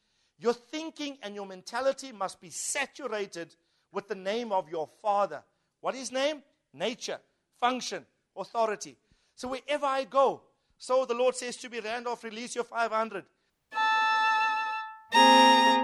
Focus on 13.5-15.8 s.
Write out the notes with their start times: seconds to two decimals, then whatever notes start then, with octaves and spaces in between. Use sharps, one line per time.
13.74 A5 E6
15.13 A#3 C4 G#4 A#5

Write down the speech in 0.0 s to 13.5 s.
Your thinking and your mentality must be saturated with the name of your Father. What is name? Nature, function, authority. So wherever I go, so the Lord says to me, Randolph, release your 500.